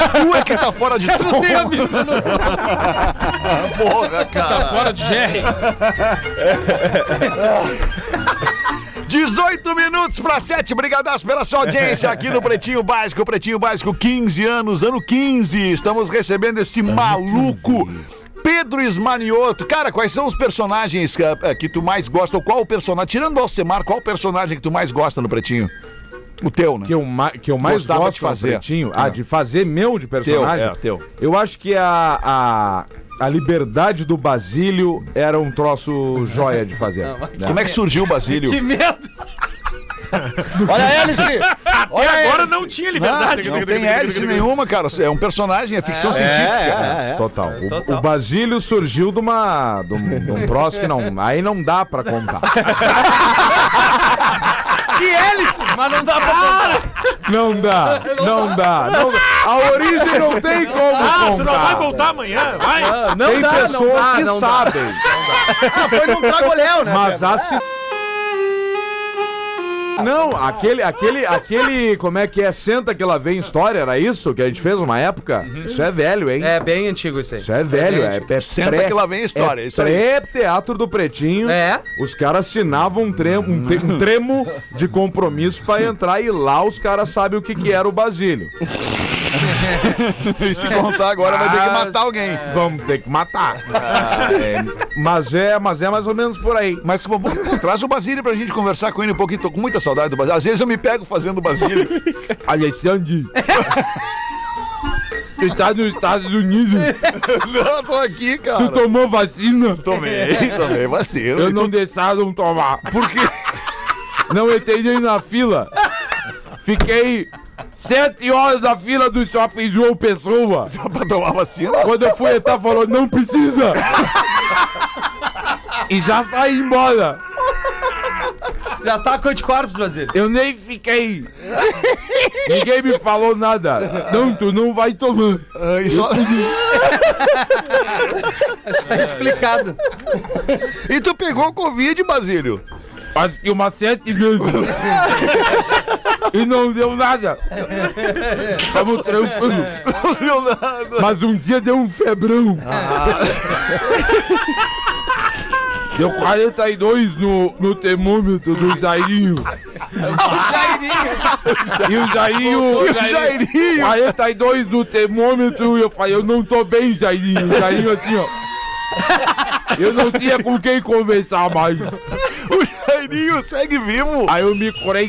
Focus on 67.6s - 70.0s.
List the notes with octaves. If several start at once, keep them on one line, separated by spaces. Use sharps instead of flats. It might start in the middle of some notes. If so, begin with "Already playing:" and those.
Already playing: C5
G#4
G4
G#4
G#4
F4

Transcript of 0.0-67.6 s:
Tu é que tá fora de tom. Tem a mínima noção. Porra, cara. Tá fora de GR. 18 minutos para 7. Brigadaço pela sua audiência aqui no Pretinho Básico. Pretinho Básico, 15 anos, ano 15. Estamos recebendo esse maluco. Pedro Esmanioto. Cara, quais são os personagens que, eh, que tu mais gosta? Ou qual o personagem? Tirando o Alcemar, qual o personagem que tu mais gosta no Pretinho? O teu, né? Que eu, que eu mais Gostava gosto de fazer. Pretinho, ah, de fazer meu de personagem. é, teu. Eu acho que a, a a liberdade do Basílio era um troço joia de fazer. né? Como é que surgiu o Basílio? Que medo! Olha a hélice! Olha a Agora hélice. não tinha Não, liberdade. não tem hélice nenhuma, cara. É um personagem, é ficção científica. Total. O, Total. o Basílio surgiu de uma. de um, de um troço que não. Aí não dá pra contar. Que hélice! Mas não dá pra contar. Não dá, não dá. não dá. A origem não tem como Ah, tu não vai contar. voltar amanhã? Vai! Não Tem dá, pessoas não dá, que não dá. Sabem. Foi num tragoléu, né? Mas assim,